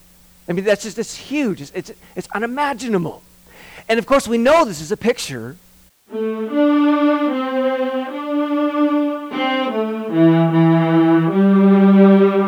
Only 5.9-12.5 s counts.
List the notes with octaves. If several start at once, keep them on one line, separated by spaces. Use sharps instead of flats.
A3
D4
C4
D4
C4
A3
E3
E3
G3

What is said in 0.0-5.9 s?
I mean, that's just, it's huge. It's, it's, it's unimaginable. And of course, we know this is a picture